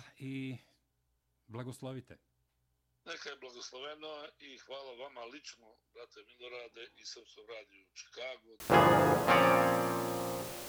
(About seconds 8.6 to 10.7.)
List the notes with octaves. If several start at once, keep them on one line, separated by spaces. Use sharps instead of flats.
G1 D2 A#2 E3 F3 G#4
A#2 F3 C4 C#4 C#5 D5